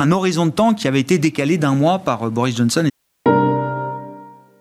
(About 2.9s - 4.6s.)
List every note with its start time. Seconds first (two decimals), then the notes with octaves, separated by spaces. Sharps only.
3.26 C3 G3 D4 A#4